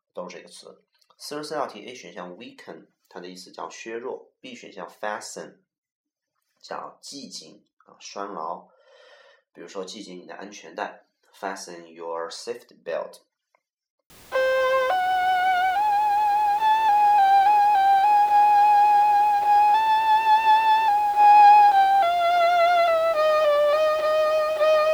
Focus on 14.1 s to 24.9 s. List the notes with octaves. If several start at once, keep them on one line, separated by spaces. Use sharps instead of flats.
C5
F#5
G#5
A5
G#5
G5
G#5
G5
G#5
G#5
G#5
A5
G#5
G#5
G5
F5
E5
D#5
D5
D#5
D#5
D#5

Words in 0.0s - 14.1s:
都是这个词。四十四道题 A 选项 weaken，它的意思叫削弱；B 选项 fasten，叫系紧啊，拴牢。比如说，系紧你的安全带，fasten your safety belt。